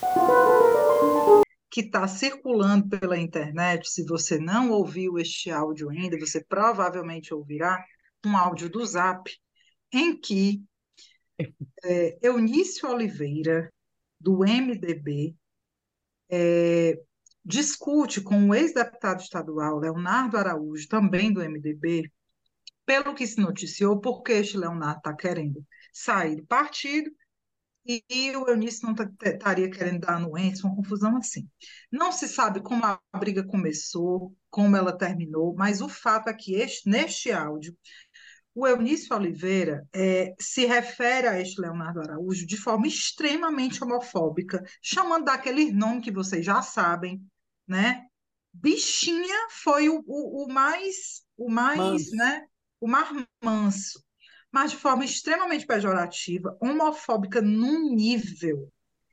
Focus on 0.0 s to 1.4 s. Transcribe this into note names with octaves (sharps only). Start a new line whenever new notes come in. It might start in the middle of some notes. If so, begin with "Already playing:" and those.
F#5
F4
B4
A4
A#4
D5
C6
D4
A5
G#4